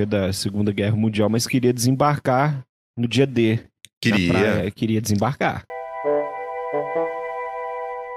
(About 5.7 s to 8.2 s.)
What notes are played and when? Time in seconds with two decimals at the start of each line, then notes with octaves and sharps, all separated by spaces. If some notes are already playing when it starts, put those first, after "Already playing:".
Already playing: B4 E5 G5 B5
6.05 D3
6.73 D3
6.96 E3